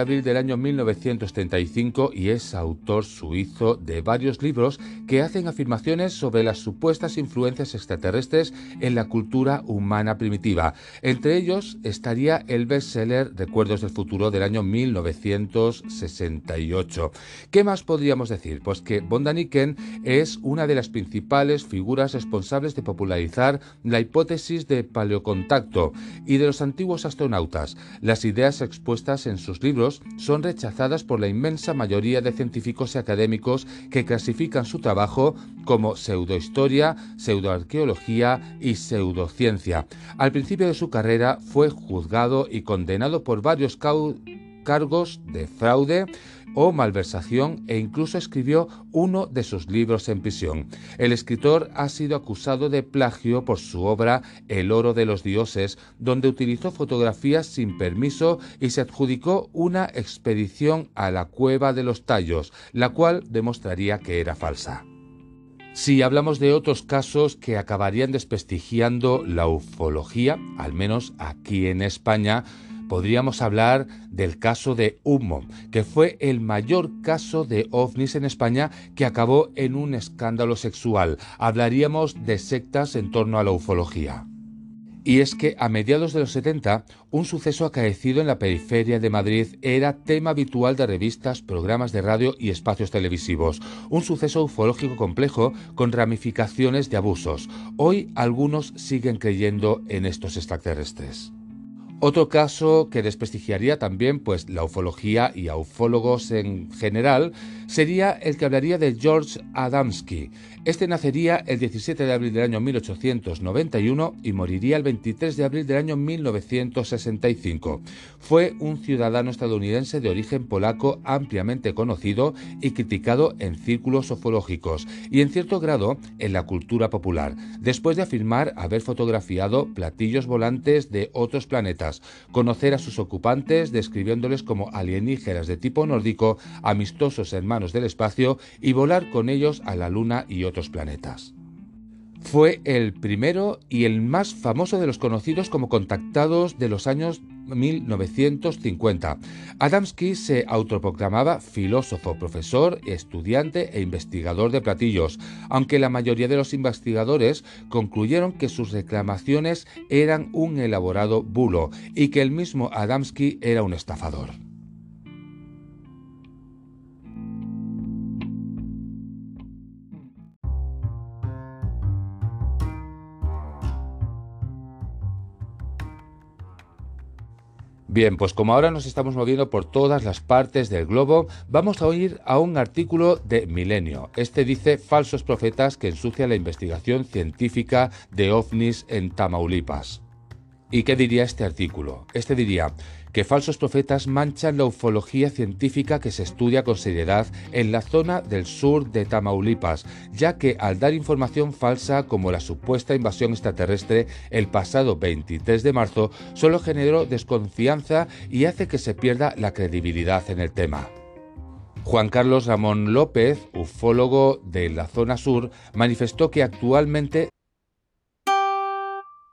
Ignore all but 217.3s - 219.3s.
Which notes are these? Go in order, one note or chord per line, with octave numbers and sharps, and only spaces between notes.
G4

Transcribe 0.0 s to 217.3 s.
abril del año 1935 y es autor suizo de varios libros que hacen afirmaciones sobre las supuestas influencias extraterrestres en la cultura humana primitiva. Entre ellos estaría el bestseller Recuerdos del futuro del año 1968. ¿Qué más podríamos decir? Pues que von Daniken es una de las principales figuras responsables de popularizar la hipótesis de paleocontacto y de los antiguos astronautas. Las ideas expuestas en sus libros son rechazadas por la inmensa mayoría de científicos y académicos que clasifican su trabajo como pseudohistoria, pseudoarqueología y pseudociencia. Al principio de su carrera fue juzgado y condenado por varios cargos de fraude, o malversación e incluso escribió uno de sus libros en prisión. El escritor ha sido acusado de plagio por su obra El oro de los dioses, donde utilizó fotografías sin permiso y se adjudicó una expedición a la cueva de los tallos, la cual demostraría que era falsa. Si hablamos de otros casos que acabarían desprestigiando la ufología, al menos aquí en España, podríamos hablar del caso de Humo, que fue el mayor caso de ovnis en España que acabó en un escándalo sexual. Hablaríamos de sectas en torno a la ufología. Y es que a mediados de los 70, un suceso acaecido en la periferia de Madrid era tema habitual de revistas, programas de radio y espacios televisivos. Un suceso ufológico complejo con ramificaciones de abusos. Hoy algunos siguen creyendo en estos extraterrestres. Otro caso que desprestigiaría también pues, la ufología y a ufólogos en general sería el que hablaría de George Adamski. Este nacería el 17 de abril del año 1891 y moriría el 23 de abril del año 1965. Fue un ciudadano estadounidense de origen polaco ampliamente conocido y criticado en círculos ufológicos y en cierto grado en la cultura popular, después de afirmar haber fotografiado platillos volantes de otros planetas conocer a sus ocupantes describiéndoles como alienígenas de tipo nórdico, amistosos hermanos del espacio y volar con ellos a la Luna y otros planetas. Fue el primero y el más famoso de los conocidos como contactados de los años 1950. Adamski se autoproclamaba filósofo, profesor, estudiante e investigador de platillos, aunque la mayoría de los investigadores concluyeron que sus reclamaciones eran un elaborado bulo y que el mismo Adamski era un estafador. Bien, pues como ahora nos estamos moviendo por todas las partes del globo, vamos a oír a un artículo de Milenio. Este dice falsos profetas que ensucia la investigación científica de ovnis en Tamaulipas. ¿Y qué diría este artículo? Este diría, que falsos profetas manchan la ufología científica que se estudia con seriedad en la zona del sur de Tamaulipas, ya que al dar información falsa como la supuesta invasión extraterrestre el pasado 23 de marzo, solo generó desconfianza y hace que se pierda la credibilidad en el tema. Juan Carlos Ramón López, ufólogo de la zona sur, manifestó que actualmente